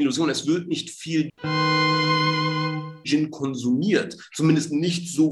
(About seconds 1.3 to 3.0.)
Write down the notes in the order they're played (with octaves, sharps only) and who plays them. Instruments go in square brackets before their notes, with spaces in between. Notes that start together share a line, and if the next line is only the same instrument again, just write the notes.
[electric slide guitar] D#3 [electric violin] B4 C6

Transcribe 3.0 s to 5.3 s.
Gin konsumiert, zumindest nicht so